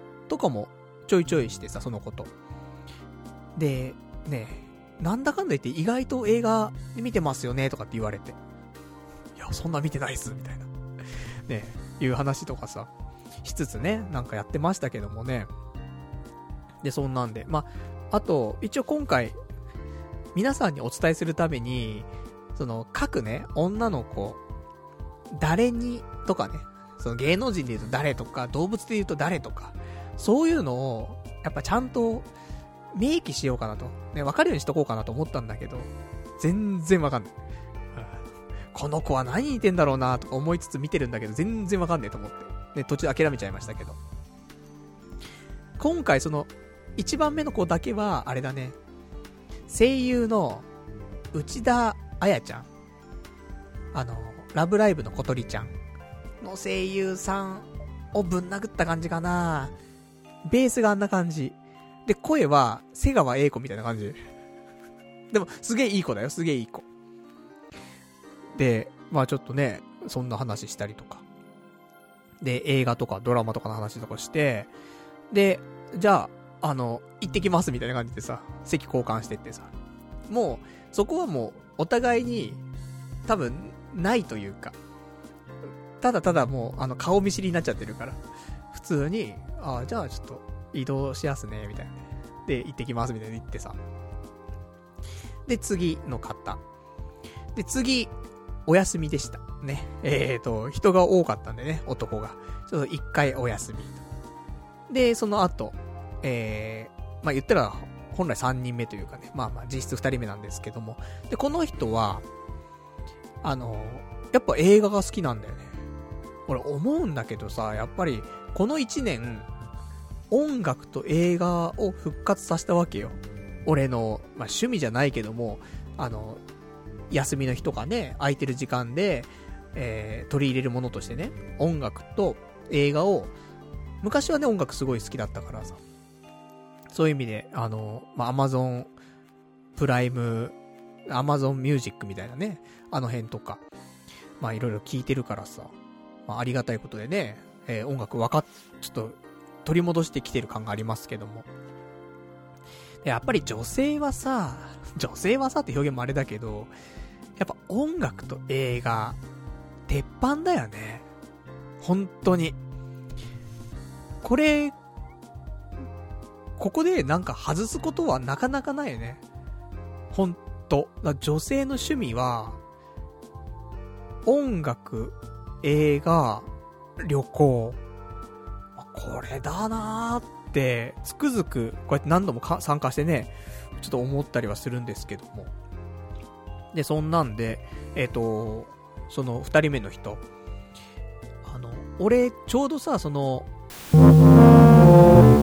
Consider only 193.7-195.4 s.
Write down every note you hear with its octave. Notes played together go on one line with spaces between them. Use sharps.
F2 D#3
F2
A#3
D2
F3
D2
B2 D3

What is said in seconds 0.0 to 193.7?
とかもちょいちょいしてさ、そのこと。で、ね、なんだかんだ言って意外と映画見てますよねとかって言われて。いや、そんな見てないっす、みたいな。ね、いう話とかさ、しつつね、なんかやってましたけどもね。で、そんなんで。まあ、あと、一応今回、皆さんにお伝えするために、その、各ね、女の子、誰に、とかね、その芸能人で言うと誰とか、動物で言うと誰とか、そういうのを、やっぱちゃんと、明記しようかなと。ね、わかるようにしとこうかなと思ったんだけど、全然わかんない。この子は何言ってんだろうなとか思いつつ見てるんだけど、全然わかんねえと思って。ね、途中諦めちゃいましたけど。今回その、一番目の子だけは、あれだね。声優の、内田彩ちゃん。あの、ラブライブの小鳥ちゃんの声優さんをぶん殴った感じかなベースがあんな感じ。で、声は、瀬川栄子みたいな感じ。でも、すげえいい子だよ、すげえいい子。で、まあちょっとね、そんな話したりとか。で、映画とかドラマとかの話とかして、で、じゃあ、あの、行ってきますみたいな感じでさ、席交換してってさ。もう、そこはもう、お互いに、多分、ないというか、ただただもう、あの、顔見知りになっちゃってるから、普通に、ああ、じゃあちょっと、移動しやすね、みたいな。で、行ってきます、みたいな言ってさ。で、次の方。で、次、お休みでした。ね。えーと、人が多かったんでね、男が。ちょっと一回お休み。で、その後、えー、まあ、言ったら、本来3人目というかね、まあまあ実質2人目なんですけども。で、この人は、あの、やっぱ映画が好きなんだよね。俺思うんだけどさ、やっぱり、この1年、音楽と映画を復活させたわけよ。俺の、まあ趣味じゃないけども、あの、休みの日とかね、空いてる時間で、えー、取り入れるものとしてね、音楽と映画を、昔はね、音楽すごい好きだったからさ。そういう意味で、あの、まあ、アマゾンプライム、アマゾンミュージックみたいなね、あの辺とか、まあ、いろいろ聞いてるからさ、まあ、ありがたいことでね、えー、音楽わかっ、ちょっと、取り戻してきてる感がありますけども。やっぱり女性はさ、女性はさって表現もあれだけど、やっぱ音楽と映画、鉄板だよね。本当に。これ、ここでなんか外すことはなかなかないよね。ほんと。女性の趣味は、音楽、映画、旅行。これだなーって、つくづく、こうやって何度も参加してね、ちょっと思ったりはするんですけども。で、そんなんで、えっ、ー、と、その二人目の人。あの、俺、ちょうどさ、その、